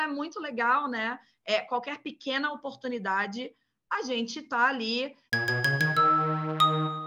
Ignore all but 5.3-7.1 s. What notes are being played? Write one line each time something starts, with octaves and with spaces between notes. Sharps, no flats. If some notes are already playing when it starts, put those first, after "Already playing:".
A#2 G#6
B2 G#6
C#3 G#6
D#3 G#6
D#3 E6
D#6